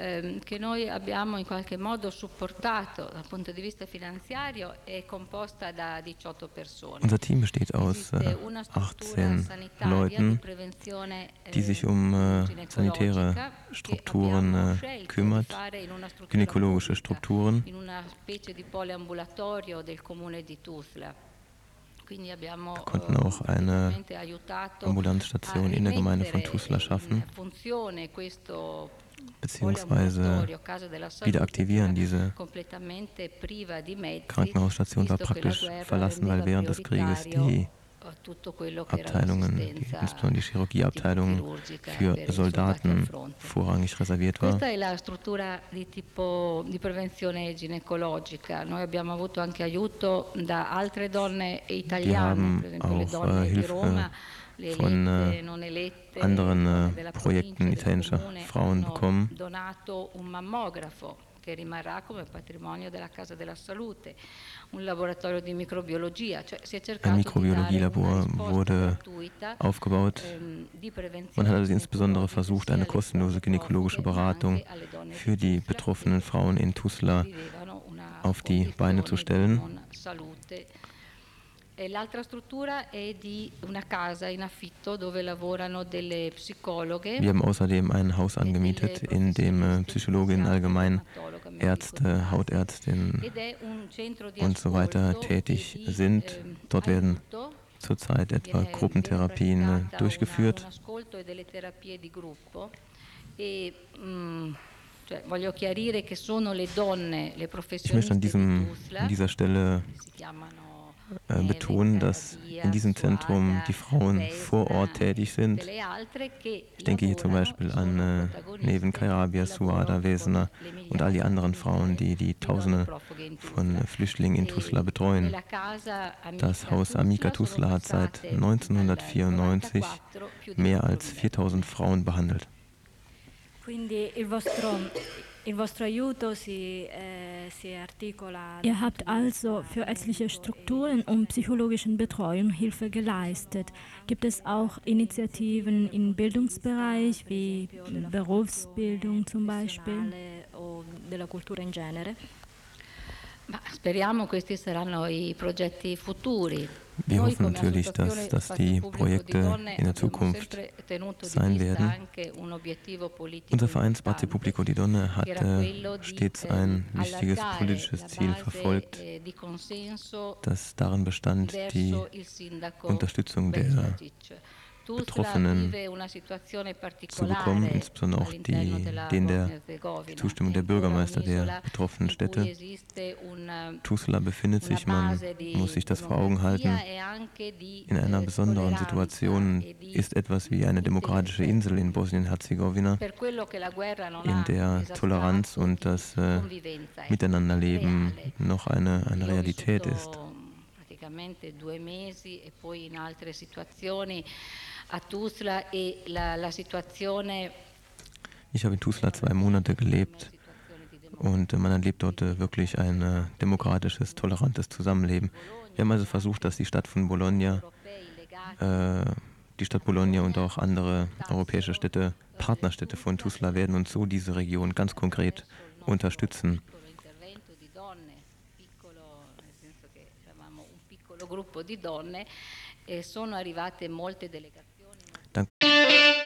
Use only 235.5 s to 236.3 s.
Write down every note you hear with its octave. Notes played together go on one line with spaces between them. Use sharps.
D4
C4
D4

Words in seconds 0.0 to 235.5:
ehm, che noi abbiamo in qualche modo supportato dal punto di vista finanziario è composta da 18 persone. Unser Team besteht aus äh, 18 Leuten, die sich um äh, sanitäre Strukturen äh, kümmert, gynäkologische Strukturen. In una specie di poliambulatorio del comune di Tuzla. Wir konnten auch eine Ambulanzstation in der Gemeinde von Tuzla schaffen, beziehungsweise wieder aktivieren. Diese Krankenhausstation war praktisch verlassen, weil während des Krieges die Abteilungen, die, insbesondere die Chirurgieabteilung für Soldaten vorrangig reserviert war. Questa è la struttura di tipo di prevenzione ginecologica. Noi abbiamo avuto anche aiuto da altre donne italiane, per esempio le donne di Roma. von äh, anderen äh, Projekten italienischer Frauen bekommen. Che rimarrà come patrimonio della Casa della Salute, un laboratorio di microbiologia, cioè si è cercato Ein Mikrobiologielabor wurde aufgebaut. Man hat also insbesondere versucht, eine kostenlose gynäkologische Beratung für die betroffenen Frauen in Tuzla auf die Beine zu stellen. E l'altra struttura è di una casa in affitto dove lavorano delle psicologhe. Wir haben außerdem ein Haus angemietet, in dem äh, Psychologinnen allgemein, Ärzte, Hautärztinnen und so weiter tätig sind. Dort werden zurzeit etwa Gruppentherapien äh, durchgeführt. E, mm, donne, le Ich möchte an, diesem, an dieser Stelle äh, betonen, dass in diesem Zentrum die Frauen vor Ort tätig sind. Ich denke hier zum Beispiel an äh, Neven Kairabia, Suada Wesner und all die anderen Frauen, die die Tausende von Flüchtlingen in Tuzla betreuen. Das Haus Amica Tuzla hat seit 1994 mehr als 4000 Frauen behandelt. Quindi il vostro Ihr habt also für ärztliche Strukturen und psychologischen Betreuung Hilfe geleistet. Gibt es auch Initiativen im Bildungsbereich wie Berufsbildung zum Beispiel? Ma speriamo questi saranno i progetti futuri. Wir hoffen natürlich, dass, dass die Projekte in der Zukunft sein werden. Unser Verein Spazi Pubblico di Donne hat äh, stets ein wichtiges politisches Ziel verfolgt, das darin bestand, die Unterstützung der Betroffenen zu bekommen, insbesondere auch die, den der die Zustimmung der Bürgermeister der betroffenen Städte. Tuzla befindet sich, man muss sich das vor Augen halten, in einer besonderen Situation ist etwas wie eine demokratische Insel in Bosnien-Herzegowina, in der Toleranz und das äh, Miteinanderleben noch eine, eine Realität ist. praticamente due mesi e poi in altre situazioni a Tuzla e la, la situazione ich habe in Tuzla zwei Monate gelebt und man erlebt dort äh, wirklich ein äh, demokratisches, tolerantes Zusammenleben. Wir haben also versucht, dass die Stadt von Bologna äh, die Stadt Bologna und auch andere europäische Städte, Partnerstädte von Tuzla werden und so diese Region ganz konkret unterstützen. Dank